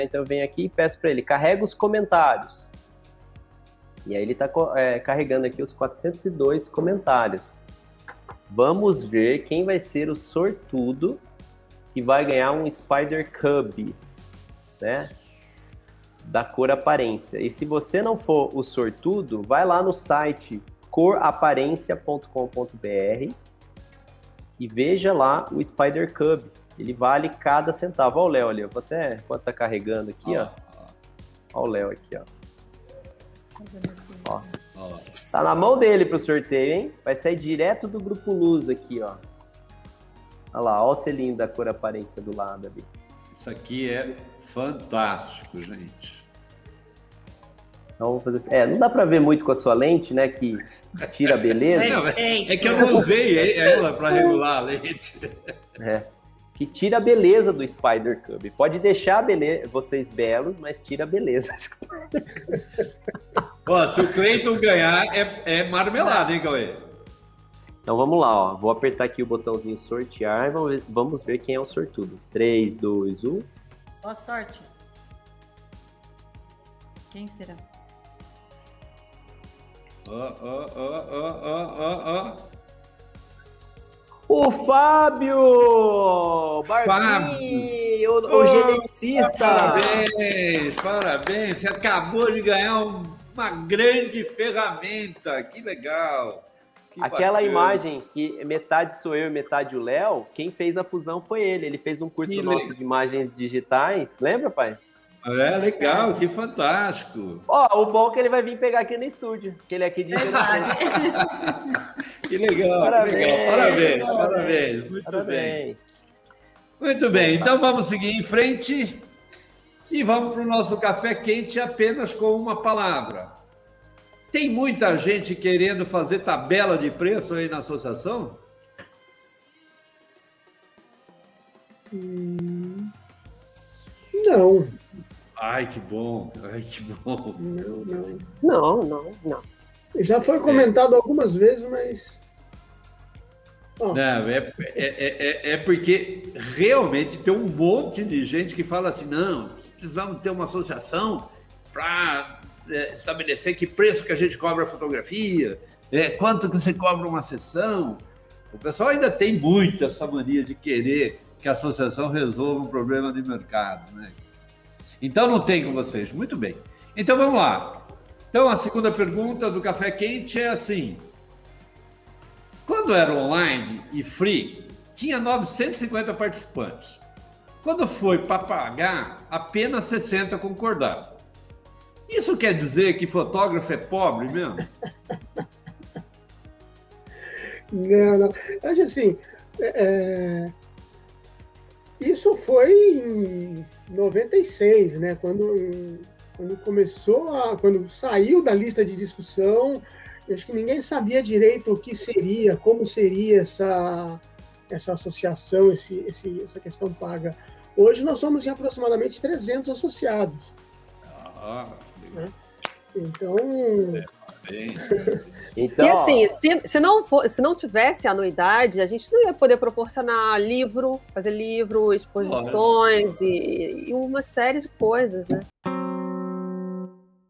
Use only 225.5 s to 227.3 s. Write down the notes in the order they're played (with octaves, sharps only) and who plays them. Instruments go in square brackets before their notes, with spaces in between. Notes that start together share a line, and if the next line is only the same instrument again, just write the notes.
[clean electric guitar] F#3 C4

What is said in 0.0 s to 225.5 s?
Então eu venho aqui e peço para ele, carrega os comentários. E aí ele tá é, carregando aqui os 402 comentários. Vamos ver quem vai ser o sortudo que vai ganhar um Spider Cub, né? Da cor aparência. E se você não for o sortudo, vai lá no site coraparencia.com.br e veja lá o Spider Cub. Ele vale cada centavo. Olha o Léo ali, eu vou até, enquanto tá carregando aqui, ó. Olha o Léo aqui, ó. ó. Tá na mão dele pro sorteio, hein? Vai sair direto do grupo Luz aqui, ó. Olha lá, olha o selinho da cor aparência do lado ali. Isso aqui é fantástico, gente. Então vou fazer assim. É, não dá para ver muito com a sua lente, né? Que tira a beleza. Não, é, é que eu não usei ela para regular a lente. É. Que tira a beleza do Spider Cub. Pode deixar beleza, vocês belos, mas tira a beleza. Ó, se o Cleiton ganhar, é, é marmelada, hein, Cauê? Então vamos lá, ó. Vou apertar aqui o botãozinho sortear e vamos ver, vamos ver quem é o sortudo. 3, 2, 1. Boa sorte. Quem será? Ó, ó, ó, ó, ó, ó, ó. O Fábio! Barbie, o, o oh, geneticista! Parabéns, parabéns! Você acabou de ganhar um uma grande ferramenta. Que legal. Que Aquela bacana. imagem que metade sou eu e metade o Léo, quem fez a fusão foi ele. Ele fez um curso que nosso legal. de imagens digitais. Lembra, pai? É, legal, que fantástico. Ó, o bom é que ele vai vir pegar aqui no estúdio, que ele é aqui de Que legal, parabéns, que legal. Parabéns, parabéns, parabéns. Muito parabéns. bem. Muito bem, então vamos seguir em frente. E vamos para o nosso café quente apenas com uma palavra. Tem muita gente querendo fazer tabela de preço aí na associação? Hum, não. Ai, que bom. Ai, que bom. Não, não. Não, não, não. Já foi comentado algumas vezes, mas. Não, é, é, é, é, porque realmente tem um monte de gente que fala assim: não, precisamos ter uma associação para é, estabelecer que preço que a gente cobra a fotografia, é, quanto que você cobra uma sessão. O pessoal ainda tem muito essa mania de querer que a associação resolva um problema de mercado, né? Então não tem com vocês. Muito bem. Então vamos lá. Então a segunda pergunta do café quente é assim: quando era online e free, tinha 950 participantes. Quando foi para pagar, apenas 60 concordaram. Isso quer dizer que fotógrafo é pobre mesmo? Não, não. Acho assim, é, é isso foi em 96, né? Quando, quando começou a. Quando saiu da lista de discussão, acho que ninguém sabia direito o que seria, como seria essa, essa associação, esse, esse, essa questão paga. Hoje nós somos em aproximadamente 300 associados. Ah, né? Então. então. E assim, se, se, não for, se não tivesse anuidade, a gente não ia poder proporcionar livro, fazer livro, exposições e, e, uma série de coisas, né?